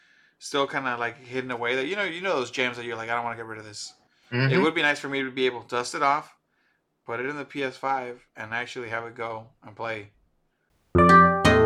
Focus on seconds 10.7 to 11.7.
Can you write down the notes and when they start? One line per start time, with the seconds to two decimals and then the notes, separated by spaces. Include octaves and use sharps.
10.95 F2 D5
11.09 G4
11.45 E2 A2 D#5 C6